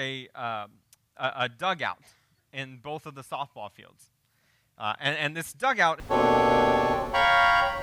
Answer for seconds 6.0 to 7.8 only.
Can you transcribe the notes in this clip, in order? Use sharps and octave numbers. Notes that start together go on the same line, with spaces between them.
D#2 B2 C4 D4 A4 C#5
C#5 F5 G5 A#5 B5 C#6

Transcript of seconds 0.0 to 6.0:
a uh, a, a dugout in both of the softball fields. Uh, and, and, this dugout